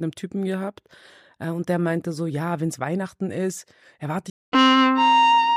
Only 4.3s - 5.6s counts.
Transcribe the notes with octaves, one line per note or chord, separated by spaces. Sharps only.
C4
A#5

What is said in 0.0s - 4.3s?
einem Typen gehabt äh, und der meinte so, ja, wenn es Weihnachten ist, erwarte